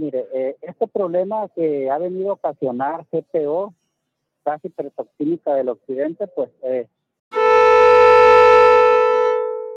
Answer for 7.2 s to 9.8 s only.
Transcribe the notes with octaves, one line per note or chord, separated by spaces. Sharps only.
A4 B4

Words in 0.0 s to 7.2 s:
Mire, eh, este problema que ha venido a ocasionar GPO, casi petroquímica del occidente, pues eh,